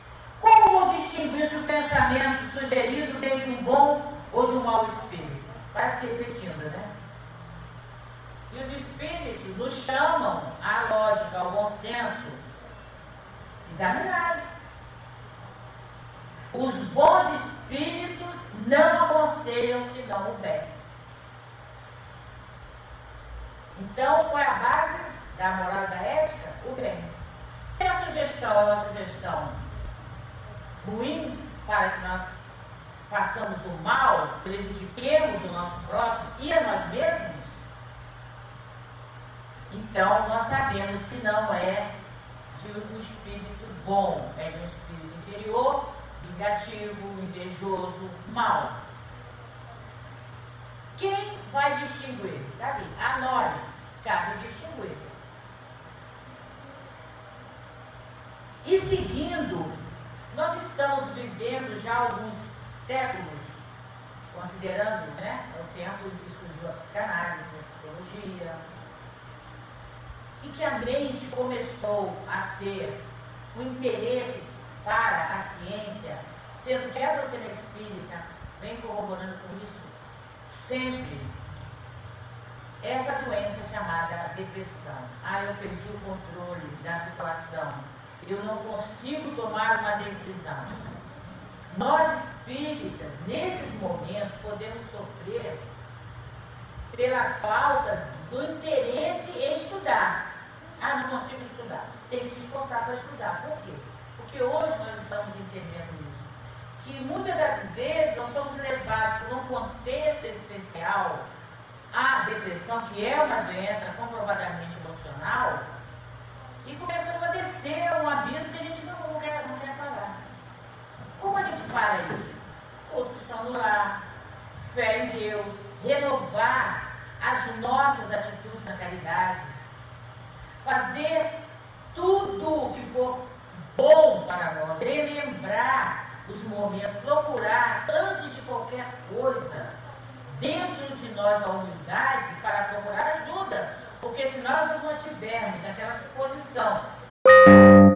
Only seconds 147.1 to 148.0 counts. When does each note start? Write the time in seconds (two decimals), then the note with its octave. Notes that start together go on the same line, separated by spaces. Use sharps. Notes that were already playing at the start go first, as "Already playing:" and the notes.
147.26 C5 D#6 A#6
147.47 G2